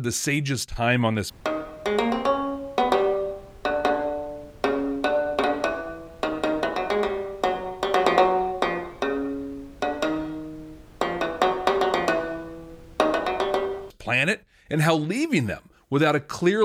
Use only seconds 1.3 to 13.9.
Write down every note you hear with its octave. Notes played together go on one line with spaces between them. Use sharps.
D#3
G#3
A#3
C4
C#4
B3
G3
D3
D3
C#3
D3
C#3
D3
E3
D#3
D#3
E3
F#3
G#3
G3
F#3
G3
F#3
F3
F#3
F3
C#3
D3
D#3
F3
E3
F#3
G3
F#3
F3
E3
D#3
E3
F#3
G3
G3